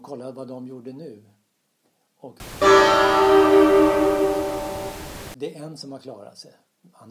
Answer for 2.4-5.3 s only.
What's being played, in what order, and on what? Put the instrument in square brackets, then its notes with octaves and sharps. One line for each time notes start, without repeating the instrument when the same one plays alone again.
[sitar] A2 G3 D5 [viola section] D#4 G4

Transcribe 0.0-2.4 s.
kollade vad de gjorde nu. Och